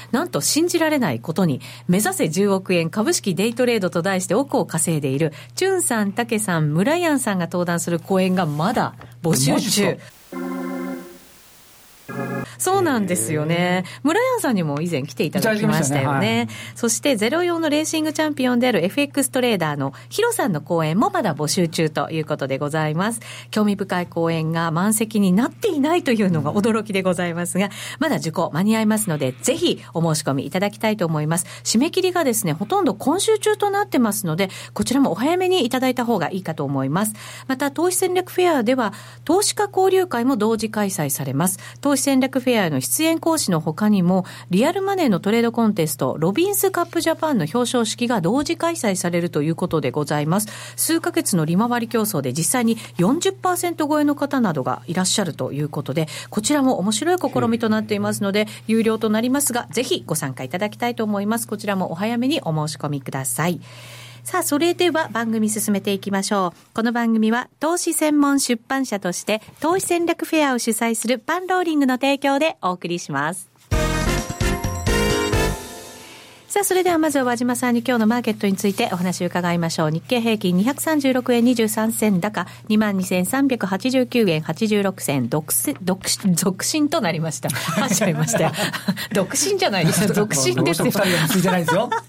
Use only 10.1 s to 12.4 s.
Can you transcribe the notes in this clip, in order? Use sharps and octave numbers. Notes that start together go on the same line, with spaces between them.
F#3 C4 F4
C3 F#3 A#3 C#4 G#4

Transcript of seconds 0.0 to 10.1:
なんと信じられないことに目指せ10億円株式デイトレードと題して億を稼いでいるチュンさん、タケさん、ムライアンさんが登壇する講演がまだ募集中。